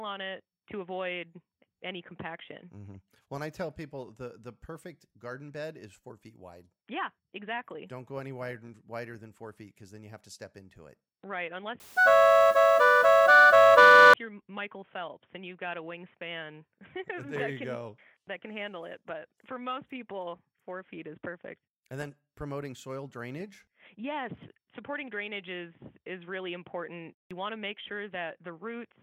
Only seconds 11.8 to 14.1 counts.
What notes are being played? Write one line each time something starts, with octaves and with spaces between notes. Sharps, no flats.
F#5
C#5 E5
C#5 E5
B4 D5
C#5 E5
D5 F#5
C#5 E5
B4 D5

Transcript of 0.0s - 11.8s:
on it to avoid any compaction. Mm-hmm. When I tell people the, the perfect garden bed is four feet wide, Yeah, exactly. don't go any wider, wider than four feet because then you have to step into it. Right, unless